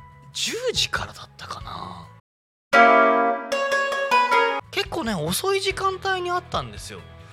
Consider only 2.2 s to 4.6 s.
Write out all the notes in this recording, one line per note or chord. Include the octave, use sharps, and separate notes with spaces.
A#3 C#4 E4 G4
C#5
C#5
C#5
B4
C#4 G#4 A#4